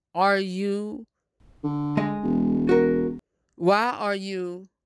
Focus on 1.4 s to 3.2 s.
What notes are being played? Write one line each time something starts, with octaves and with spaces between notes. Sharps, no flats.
D3
G#3 D#5
E1
F#4 A#4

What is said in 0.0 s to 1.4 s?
are you